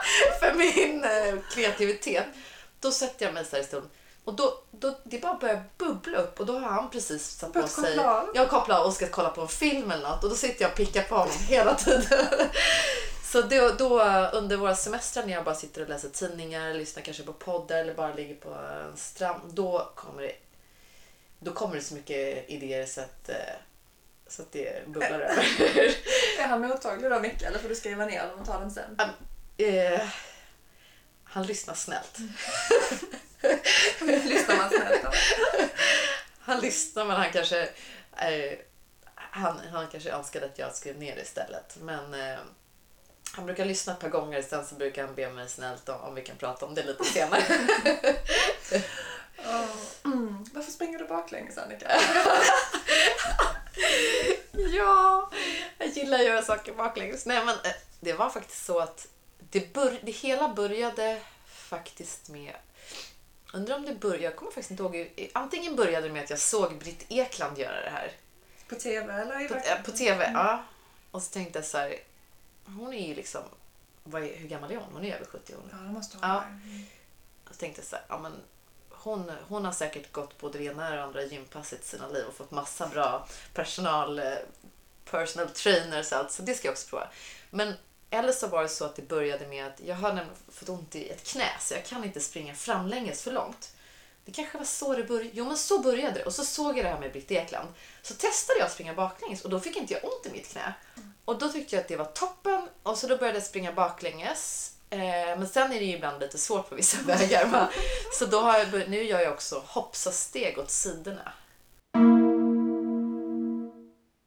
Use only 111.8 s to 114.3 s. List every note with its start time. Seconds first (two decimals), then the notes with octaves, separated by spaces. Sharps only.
111.94 A#3 E4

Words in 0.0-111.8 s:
för min eh, kreativitet. Då sätter jag mig så här i stolen och då, då, det bara börjar bubbla upp och då har han precis satt på sig... av. Jag kopplar och ska kolla på en film eller något och då sitter jag och pickar på honom hela tiden. Så då, då under våra semestrar när jag bara sitter och läser tidningar, lyssnar kanske på poddar eller bara ligger på en strand, då kommer det, då kommer det så mycket idéer så att, eh, så att det bubblar över. Är han mottaglig då mycket eller får du skriva ner dem och ta den sen? Eh, han lyssnar snällt. Lyssnar man snällt då? Han lyssnar men han kanske eh, han, han kanske önskade att jag skrev ner det istället. Men eh, han brukar lyssna ett par gånger sen så brukar han be mig snällt om, om vi kan prata om det lite senare. Mm. Varför springer du baklänges Annika? Ja, jag gillar att göra saker baklänges. Nej men eh, det var faktiskt så att det, bör, det hela började faktiskt med Undrar om det började, jag kommer faktiskt inte ihåg. Antingen började det med att jag såg Britt Ekland göra det här. På TV eller i På, äh, på TV, ja. Och så tänkte jag så här, hon är ju liksom, vad är, hur gammal är hon? Hon är över 70 hon. Ja, det måste hon Ja. vara. Och så tänkte jag så här, ja men hon, hon har säkert gått både det ena och det andra gympasset i sina liv och fått massa bra personal, eh, personal trainers och allt, så det ska jag också prova. Men eller så var det så att det började med att jag har nämligen fått ont i ett knä så jag kan inte springa framlänges för långt. Det kanske var så det började. Jo men så började det. Och så såg jag det här med Britt Ekland. Så testade jag att springa baklänges och då fick inte jag ont i mitt knä. Och då tyckte jag att det var toppen och så då började jag springa baklänges. Eh, men sen är det ju ibland lite svårt på vissa vägar. Så då har jag, nu gör jag också hoppsasteg åt sidorna.